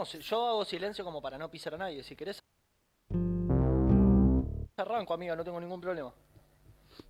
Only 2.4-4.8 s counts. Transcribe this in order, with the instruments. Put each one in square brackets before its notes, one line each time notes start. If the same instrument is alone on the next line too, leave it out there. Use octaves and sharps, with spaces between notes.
[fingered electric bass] G1 F3
[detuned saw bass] C2
[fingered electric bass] G#1 B2 G3
D1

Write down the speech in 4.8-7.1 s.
arranco, amiga, no tengo ningún problema.